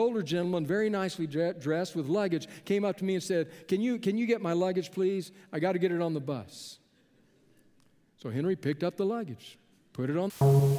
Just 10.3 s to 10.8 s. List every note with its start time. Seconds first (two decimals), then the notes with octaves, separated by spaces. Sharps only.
10.41 C#3